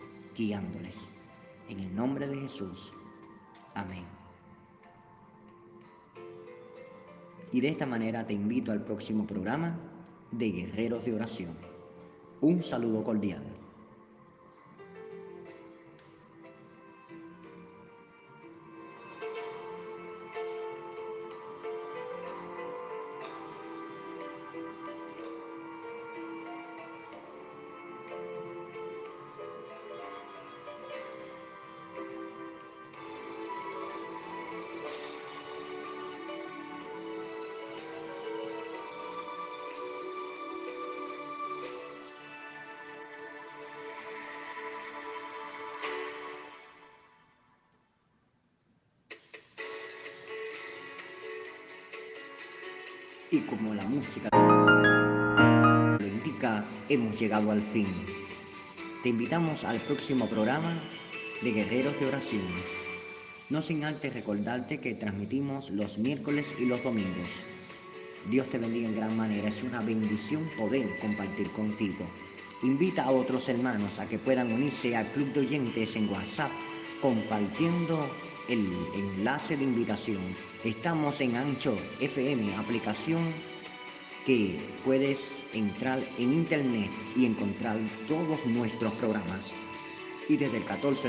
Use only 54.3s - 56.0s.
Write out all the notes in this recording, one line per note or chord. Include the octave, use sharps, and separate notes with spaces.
A#2 F3 G#3 D#4 A#5
D#6
F6
G#6
A#2 A#3 D#4 F6
D#6